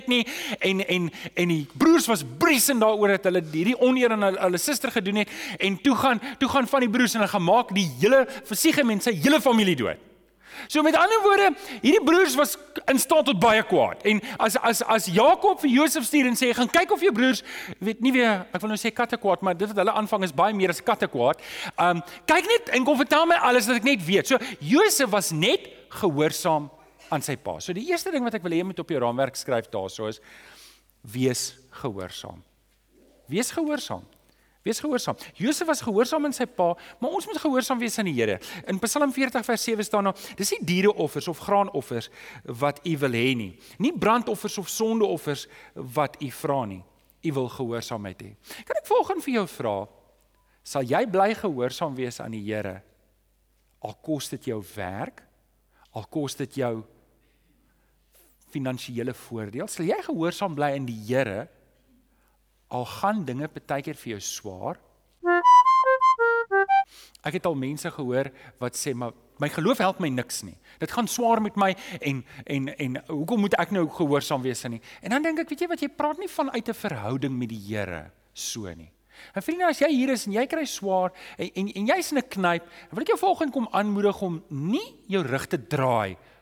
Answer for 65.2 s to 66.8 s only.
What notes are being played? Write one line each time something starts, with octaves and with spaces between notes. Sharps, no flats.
F4
B5
C6
C5
C6
A#4
G4
G5